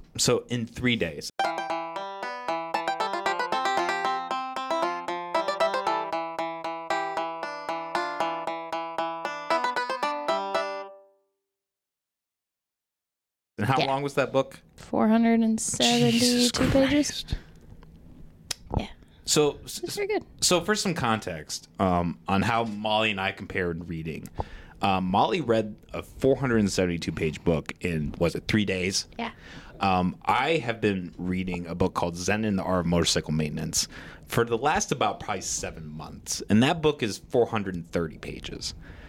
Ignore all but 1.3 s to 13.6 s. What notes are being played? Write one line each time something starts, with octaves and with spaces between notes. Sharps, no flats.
G5
E3 F5
G5
E3
G3
B3
E3
E3 A5
G5
G3 A4
F4
F3 G4
B4
C4 A4
G4
F3 F4
G4
C4
C4
C4
E4
F3 F4
F3
G3 E4
D5
G3 E5
C5
E3 A4
E3
E3
E3
E3 G4
E3
D4
E3
D4 F4
E3
E3
E3
E3
D4
B3 E4
B4
B3 B4
C5
D4 D5
G3 E5
D4 E5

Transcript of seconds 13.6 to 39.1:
And how Yeah. long was that book? Four hundred and seventy-two pages. Yeah, So, it's very good. So, for some context um, on how Molly and I compared reading, um, Molly read a 472 page book in, was it three days? Yeah. Um, I have been reading a book called Zen and the Art of Motorcycle Maintenance for the last about probably seven months. And that book is 430 pages.